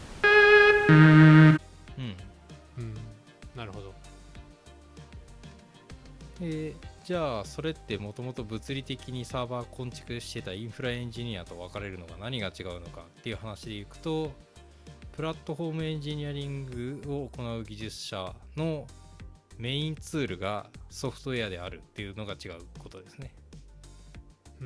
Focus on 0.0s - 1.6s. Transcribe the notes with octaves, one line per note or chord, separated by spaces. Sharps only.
G#4
D#3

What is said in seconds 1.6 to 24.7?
うん、うん、なるほど。えーじゃあそれってもともと物理的にサーバー構築してたインフラエンジニアと分かれるのが何が違うのかっていう話でいくとプラットフォームエンジニアリングを行う技術者のメインツールがソフトウェアであるっていうのが違うことですね。